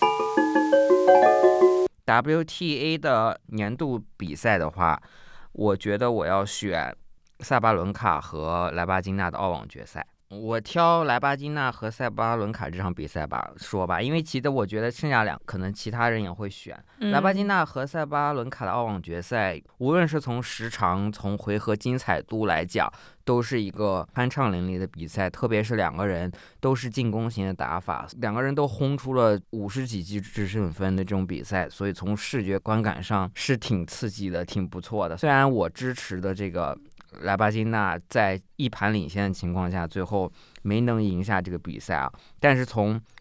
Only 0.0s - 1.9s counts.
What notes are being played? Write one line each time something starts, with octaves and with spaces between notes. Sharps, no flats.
A4 G#5 B5
A4
D#4
D#4
C#5
F#4
C#5 F#5
G#5
A4 D#5 F#5
F#4 D#5
F#4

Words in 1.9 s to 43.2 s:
WTA 的年度比赛的话，我觉得我要选萨巴伦卡和莱巴金娜的澳网决赛。我挑莱巴金娜和塞巴伦卡这场比赛吧，说吧，因为其实我觉得剩下两可能其他人也会选莱巴金娜和塞巴伦卡的澳网决赛，无论是从时长、从回合精彩度来讲，都是一个酣畅淋漓的比赛。特别是两个人都是进攻型的打法，两个人都轰出了五十几记制胜分的这种比赛，所以从视觉观感上是挺刺激的，挺不错的。虽然我支持的这个。莱巴金娜在一盘领先的情况下，最后没能赢下这个比赛啊。但是从